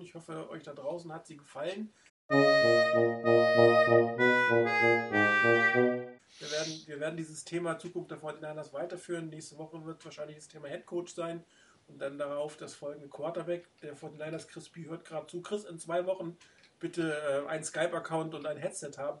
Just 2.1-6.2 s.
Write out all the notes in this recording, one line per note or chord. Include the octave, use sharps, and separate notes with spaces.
C#3 D#5
A#2
A#2
A#2 D#5
A#2
A#2
B2 B4
A#2
G#4
A#2
G#2 G4
A#2
B2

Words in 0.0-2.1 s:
Ich hoffe, euch da draußen hat sie gefallen.